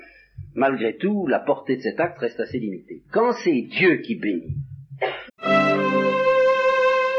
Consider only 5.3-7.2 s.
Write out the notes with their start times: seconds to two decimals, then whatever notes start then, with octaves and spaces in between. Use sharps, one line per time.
5.44 D3 G3 C4 E5
5.83 C5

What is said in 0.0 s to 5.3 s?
malgré tout, la portée de cet acte reste assez limitée. Quand c'est Dieu qui bénit,